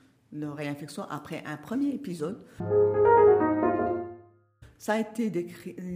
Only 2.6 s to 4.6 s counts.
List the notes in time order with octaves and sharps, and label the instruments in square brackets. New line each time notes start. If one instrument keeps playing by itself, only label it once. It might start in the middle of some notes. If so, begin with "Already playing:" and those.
Already playing: [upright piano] G#2 F3
G#4
G#4
A#4
G#4
F#4
D#4
F4
F4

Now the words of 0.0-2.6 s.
de réinfection après un premier épisode.